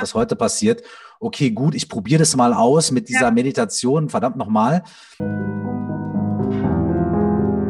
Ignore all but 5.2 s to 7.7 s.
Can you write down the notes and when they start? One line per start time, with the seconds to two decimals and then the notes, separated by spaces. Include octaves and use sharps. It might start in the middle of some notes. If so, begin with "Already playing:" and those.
Already playing: G#2 D#3 B4
5.39 G3
5.65 B3
5.89 D#3
6.14 G#2
6.39 C3
6.64 E2
6.89 F3
7.13 G#3
7.38 C3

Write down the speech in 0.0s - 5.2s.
was heute passiert. Okay, gut, ich probiere das mal aus mit dieser ja. Meditation, verdammt nochmal.